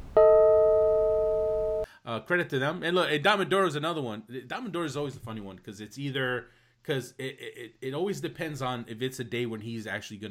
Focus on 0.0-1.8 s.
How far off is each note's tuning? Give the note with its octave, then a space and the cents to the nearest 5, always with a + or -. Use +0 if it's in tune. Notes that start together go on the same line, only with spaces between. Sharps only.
A4 +0 D#5 +20